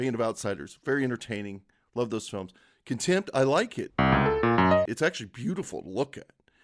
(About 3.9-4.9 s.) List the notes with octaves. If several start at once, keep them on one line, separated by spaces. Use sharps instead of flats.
C2
C#2
A4
A#2
F#2
D#5